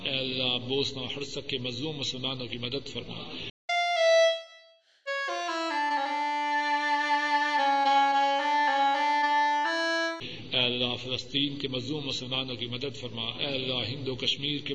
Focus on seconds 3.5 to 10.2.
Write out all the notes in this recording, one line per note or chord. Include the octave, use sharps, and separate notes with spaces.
F5
E5
C#5
F4
E4
D4
D4
C#4
D4
C#4
C#4
C#4
D4
C#4
D4
D4
E4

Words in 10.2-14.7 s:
اے اللہ، فلسطین کے مظلوم مسلمانوں کی مدد فرما۔ اے اللہ، ہند و کشمیر کے